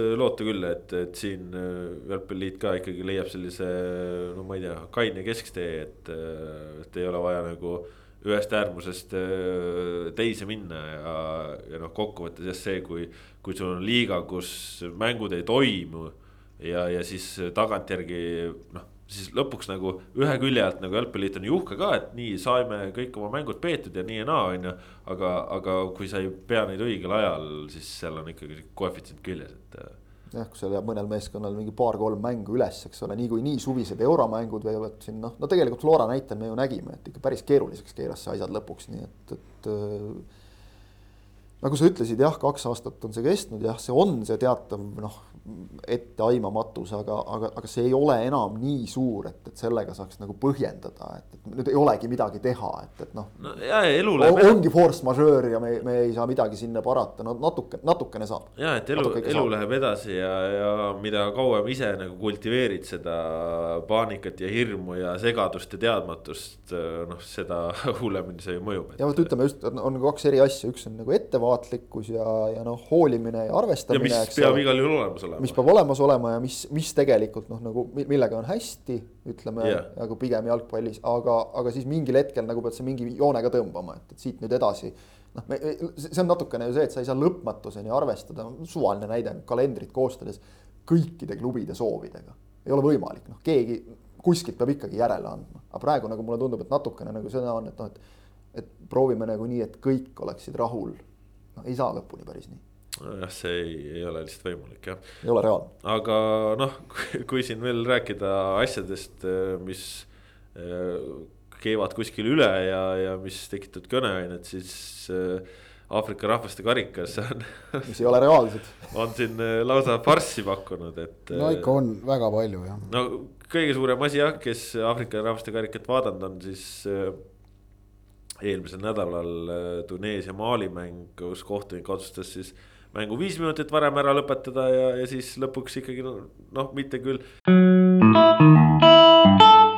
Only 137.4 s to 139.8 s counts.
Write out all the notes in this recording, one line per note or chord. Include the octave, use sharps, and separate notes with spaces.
F#3
A2
E4
D#3
D#2
E4
G2
A4